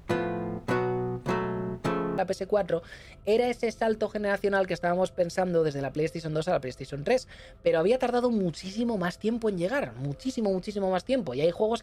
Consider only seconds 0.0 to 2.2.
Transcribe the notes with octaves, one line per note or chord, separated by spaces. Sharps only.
A2 F3 B3 F4
B2 F#3 B3 F#4
C#2 B2 F#3 A3
C#2 C#3 F3 A3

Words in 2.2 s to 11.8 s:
la PS4 era ese salto generacional que estábamos pensando desde la PlayStation 2 a la PlayStation 3 pero había tardado muchísimo más tiempo en llegar muchísimo muchísimo más tiempo y hay juegos